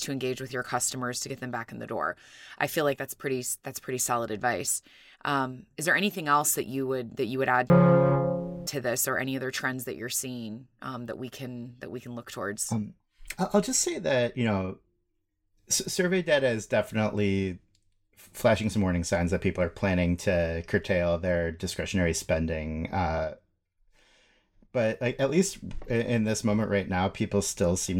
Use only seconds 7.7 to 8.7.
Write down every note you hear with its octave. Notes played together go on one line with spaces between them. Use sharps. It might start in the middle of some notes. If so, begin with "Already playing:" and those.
Already playing: C#3 F3